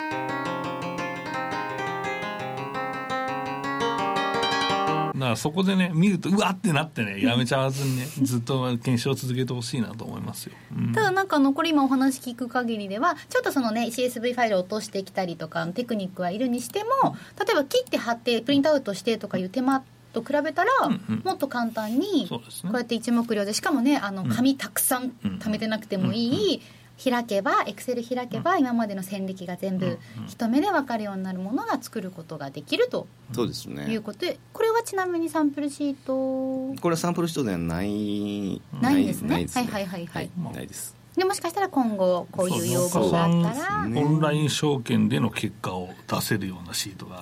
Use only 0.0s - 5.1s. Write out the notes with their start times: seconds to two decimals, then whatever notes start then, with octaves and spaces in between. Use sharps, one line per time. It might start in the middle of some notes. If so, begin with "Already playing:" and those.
Already playing: D#4
0.11 C3
0.29 C#4
0.45 F3
0.64 F3
0.82 F3
0.98 F3 F4
1.16 F3
1.26 D#4
1.34 C4
1.51 G#3 D#4
1.69 C3
1.78 G4
1.87 F3
2.04 C3 G#4
2.22 G#3
2.39 C3
2.57 C#3
2.74 C4
2.93 C4
3.10 C4
3.28 C#3
3.46 C#3
3.64 C#4
3.80 A#3
3.98 G3
4.16 C#4 D#5
4.34 A#3
4.43 G5
4.51 C#4 G#5
4.61 G5
4.69 G3
4.87 D#3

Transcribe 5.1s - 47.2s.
だからそこでね見るとうわってなってねやめちゃわずにねずっと検証を続けてほしいなと思いますよ、うん、ただなんか残り今お話聞く限りではちょっとそのね CSV ファイルを落としてきたりとかテクニックはいるにしても例えば切って貼ってプリントアウトしてとかいう手間 と比べたら、もっと簡単にこうやって一目瞭でしかもねあの紙たくさん貯めてなくてもいい、開けばエクセル開けば今までの戦歴が全部一目で分かるようになるものが作ることができると。そうですね。いうことでこれはちなみにサンプルシート。これはサンプルシートではない。ないんですね、ね、はいはいはいはい、はい、ないですでもしかしたら今後こういう用語があったら、オンライン証券での結果を出せるようなシートが。